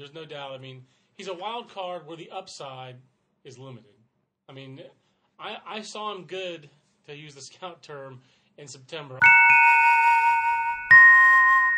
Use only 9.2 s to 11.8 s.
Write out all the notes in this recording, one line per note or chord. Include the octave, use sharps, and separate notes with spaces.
A#5 F#6 C#7 E7
D#7
C6 A#6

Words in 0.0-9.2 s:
There's no doubt. I mean, he's a wild card where the upside is limited. I mean, I, I saw him good, to use the scout term, in September.